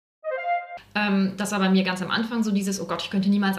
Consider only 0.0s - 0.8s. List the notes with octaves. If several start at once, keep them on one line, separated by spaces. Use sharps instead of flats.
D#5
C5
F5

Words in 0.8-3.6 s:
ähm, das war bei mir ganz am Anfang so dieses, oh Gott, ich könnte niemals